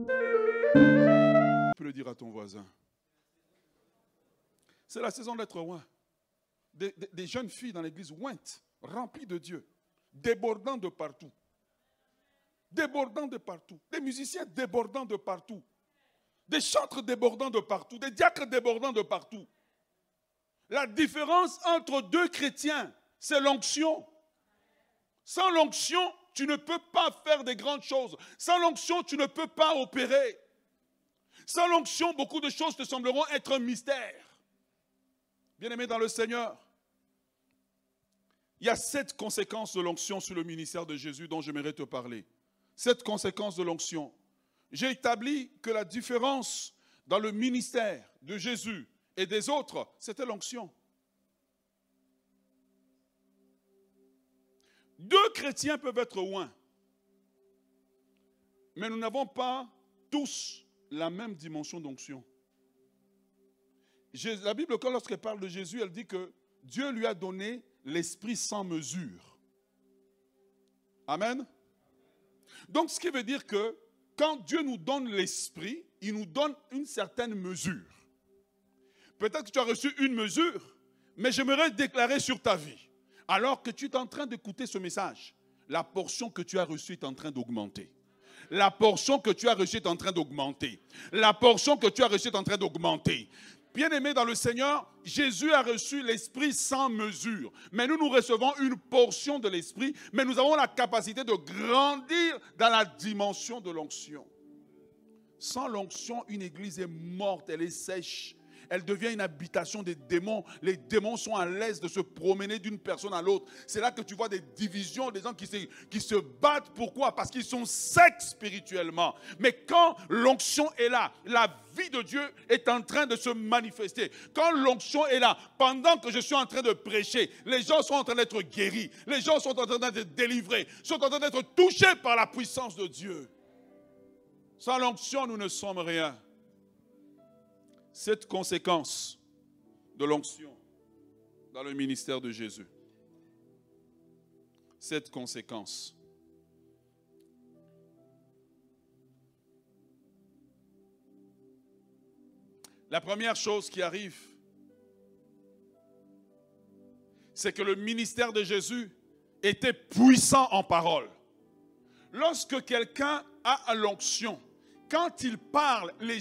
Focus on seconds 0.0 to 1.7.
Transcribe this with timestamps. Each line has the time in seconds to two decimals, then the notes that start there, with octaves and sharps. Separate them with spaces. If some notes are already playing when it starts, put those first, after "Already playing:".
Already playing: A#3
0.09 C5
0.21 A#4
0.33 A4
0.46 A#4
0.63 D5
0.74 D3 A3 D4 C5
0.96 D5
1.07 E5
1.34 E5
1.40 F5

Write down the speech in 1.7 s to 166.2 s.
peux le dire à ton voisin? C'est la saison d'être loin. Des, jeunes filles dans l'église ointes, remplies de Dieu, débordant de partout. Débordant de partout. Des musiciens débordant de partout. Des chantres débordant de partout. Des diacres débordant de partout. La différence entre deux chrétiens, c'est l'onction. Sans l'onction, tu ne peux pas faire des grandes choses. Sans l'onction, tu ne peux pas opérer. Sans l'onction, beaucoup de choses te sembleront être un mystère. Bien-aimé dans le Seigneur, il y a sept conséquences de l'onction sur le ministère de Jésus dont j'aimerais te parler. Sept conséquences de l'onction. J'ai établi que la différence dans le ministère de Jésus et des autres, c'était l'onction. Deux chrétiens peuvent être loin, mais nous n'avons pas tous la même dimension d'onction. La Bible, lorsqu'elle parle de Jésus, elle dit que Dieu lui a donné l'esprit sans mesure. Amen. Donc, ce qui veut dire que quand Dieu nous donne l'esprit, il nous donne une certaine mesure. Peut-être que tu as reçu une mesure, mais j'aimerais déclarer sur ta vie alors que tu es en train d'écouter ce message, la portion que tu as reçue est en train d'augmenter. La portion que tu as reçue est en train d'augmenter. La portion que tu as reçue est en train d'augmenter. Bien-aimé dans le Seigneur, Jésus a reçu l'Esprit sans mesure. Mais nous, nous recevons une portion de l'Esprit, mais nous avons la capacité de grandir dans la dimension de l'onction. Sans l'onction, une église est morte, elle est sèche elle devient une habitation des démons. Les démons sont à l'aise de se promener d'une personne à l'autre. C'est là que tu vois des divisions, des gens qui se, battent. Pourquoi? Parce qu'ils sont secs spirituellement. Mais quand l'onction est là, la vie de Dieu est en train de se manifester. Quand l'onction est là, pendant que je suis en train de prêcher, les gens sont en train d'être guéris, les gens sont en train d'être délivrés, sont en train d'être touchés par la puissance de Dieu. Sans l'onction, nous ne sommes rien cette conséquence de l'onction dans le ministère de Jésus. Cette conséquence. La première chose qui arrive, c'est que le ministère de Jésus était puissant en parole. Lorsque quelqu'un a l'onction, quand il parle, les